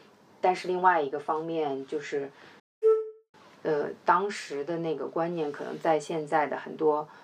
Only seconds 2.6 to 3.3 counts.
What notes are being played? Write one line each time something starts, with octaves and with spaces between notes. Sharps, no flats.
A4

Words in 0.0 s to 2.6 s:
但是另外一个方面就是，